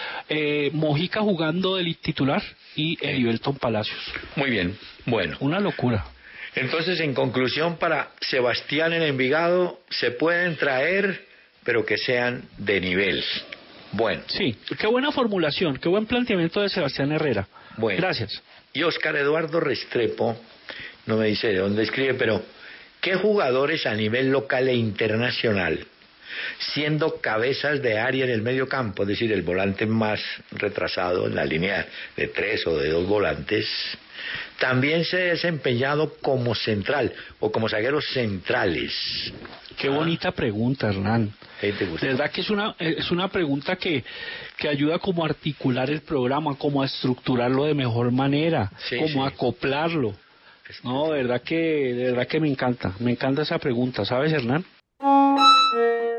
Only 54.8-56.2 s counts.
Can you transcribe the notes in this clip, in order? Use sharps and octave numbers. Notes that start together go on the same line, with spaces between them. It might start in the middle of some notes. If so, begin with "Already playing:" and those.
C#4
E6
A#3